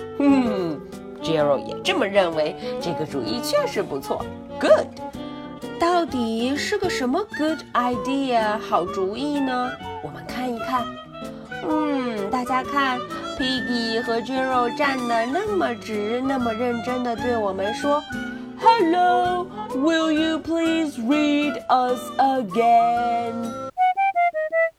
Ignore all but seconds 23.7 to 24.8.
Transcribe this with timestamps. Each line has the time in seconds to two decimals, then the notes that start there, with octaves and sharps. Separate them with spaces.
23.78 F#5
23.97 G5
24.15 F5
24.34 D#5
24.52 E5